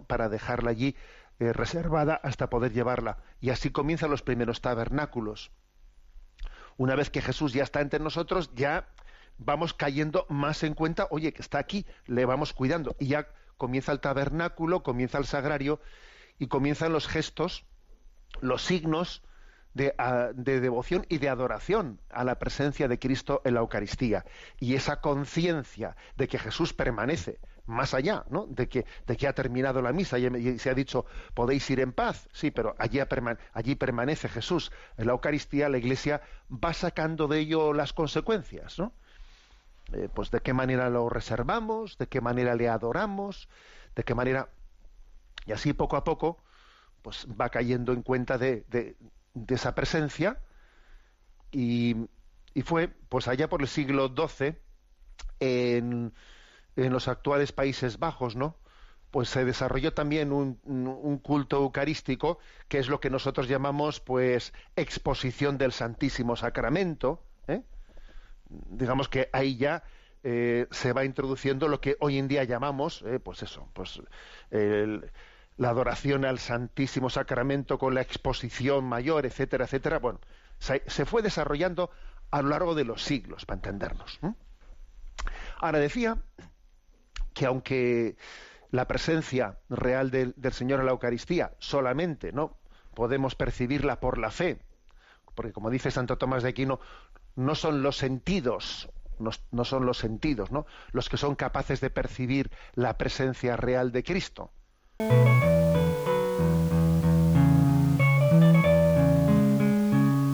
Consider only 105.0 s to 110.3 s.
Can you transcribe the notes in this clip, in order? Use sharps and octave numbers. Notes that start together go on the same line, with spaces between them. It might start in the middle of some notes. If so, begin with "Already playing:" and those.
Already playing: A3
B2 B4
C#5
E2 D5
D3 B4
F#3 B4
E2
E2
E2
C#3
E2
C#3 C#5
D5
E3
D5
C#5
E2 D5
C#3
G#3
G#3
C#3